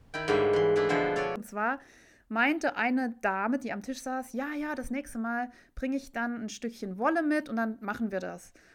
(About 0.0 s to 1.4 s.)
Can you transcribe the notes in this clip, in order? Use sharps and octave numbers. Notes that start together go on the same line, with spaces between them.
D#3 E4 G5
G#2 D3 G3 A#3 C#5 E5
E3 C6
E3 A3 D4 E4 G#4
B2 D3 F3 E4 C5
A4 C#5 D5 G#5